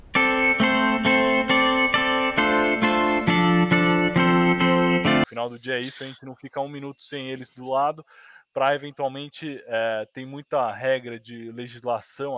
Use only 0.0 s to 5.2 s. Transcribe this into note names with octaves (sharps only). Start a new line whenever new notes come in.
C4 A4 D5
A3 C4 A4 C5
A3 C4 A4 C5
C4 A4 D5
C4 A4 D5
A3 D4 F4 A4 C5
A3 D4 F4 A4 C5
F3 D4 A4 D5
F3 D4 A4 D5
F3 C4 A4 C5
F3 C4 A4 C5
D3 A3 C4 F4 D5